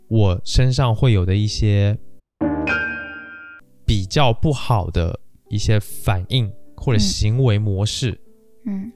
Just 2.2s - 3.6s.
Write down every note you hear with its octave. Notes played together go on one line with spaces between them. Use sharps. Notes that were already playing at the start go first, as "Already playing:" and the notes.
D#2 D#3 D4
F6 G6 D7 D#7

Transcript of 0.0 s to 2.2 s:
我身上会有的一些